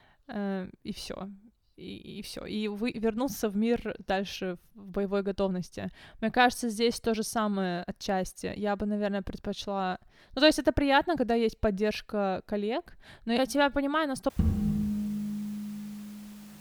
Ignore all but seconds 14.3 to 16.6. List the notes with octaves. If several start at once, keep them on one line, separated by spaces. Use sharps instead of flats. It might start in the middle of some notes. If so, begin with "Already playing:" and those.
D#3 G#3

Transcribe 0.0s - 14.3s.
э, и все. И, и все. И вы, вернуться в мир дальше в боевой готовности. Мне кажется, здесь то же самое отчасти. Я бы, наверное, предпочла... Ну, то есть это приятно, когда есть поддержка коллег, но я тебя понимаю на сто